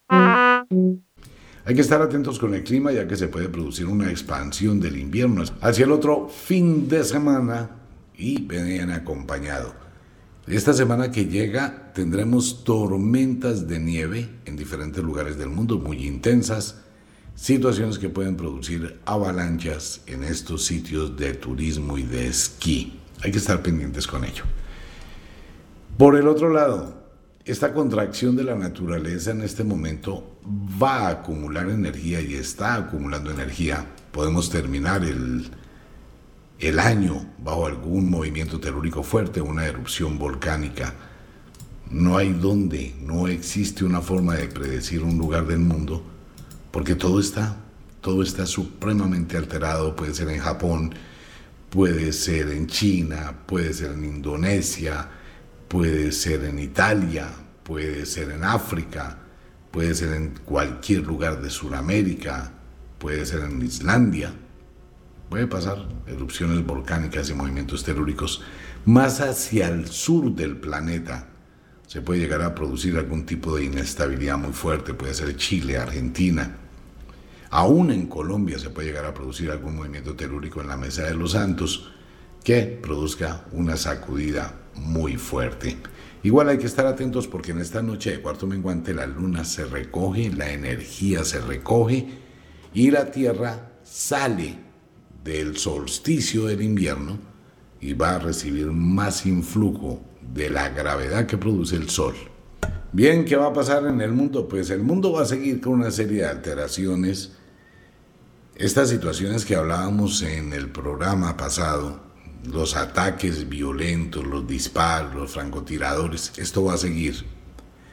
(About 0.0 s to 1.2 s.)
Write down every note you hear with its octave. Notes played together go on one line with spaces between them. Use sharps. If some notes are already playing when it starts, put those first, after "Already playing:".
F#3 C4
B3
A#3
B3
F#3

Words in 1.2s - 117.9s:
Hay que estar atentos con el clima ya que se puede producir una expansión del invierno hacia el otro fin de semana y venir acompañado esta semana que llega tendremos tormentas de nieve en diferentes lugares del mundo muy intensas, situaciones que pueden producir avalanchas en estos sitios de turismo y de esquí. Hay que estar pendientes con ello. Por el otro lado, esta contracción de la naturaleza en este momento va a acumular energía y está acumulando energía. Podemos terminar el el año bajo algún movimiento telúrico fuerte, una erupción volcánica. No hay dónde, no existe una forma de predecir un lugar del mundo, porque todo está, todo está supremamente alterado. Puede ser en Japón, puede ser en China, puede ser en Indonesia, puede ser en Italia, puede ser en África, puede ser en cualquier lugar de Sudamérica, puede ser en Islandia puede pasar erupciones volcánicas y movimientos telúricos más hacia el sur del planeta. Se puede llegar a producir algún tipo de inestabilidad muy fuerte, puede ser Chile, Argentina. Aún en Colombia se puede llegar a producir algún movimiento telúrico en la Mesa de los Santos que produzca una sacudida muy fuerte. Igual hay que estar atentos porque en esta noche de cuarto menguante la luna se recoge, la energía se recoge y la Tierra sale del solsticio del invierno y va a recibir más influjo de la gravedad que produce el Sol. Bien, ¿qué va a pasar en el mundo? Pues el mundo va a seguir con una serie de alteraciones. Estas situaciones que hablábamos en el programa pasado, los ataques violentos, los disparos, los francotiradores, esto va a seguir.